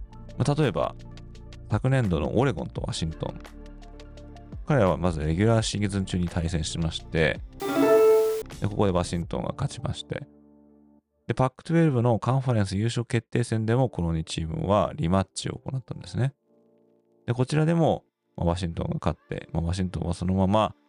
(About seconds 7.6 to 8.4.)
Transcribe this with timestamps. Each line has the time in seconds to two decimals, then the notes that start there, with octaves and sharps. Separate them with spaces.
7.61 G4
7.68 C#4
7.75 E4
7.82 A4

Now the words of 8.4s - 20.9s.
でここでワシントンが勝ちまして、で、パック12のカンファレンス優勝決定戦でもこの2チームはリマッチを行ったんですね。で、こちらでも、まあ、ワシントンが勝って、まあ、ワシントンはそのまま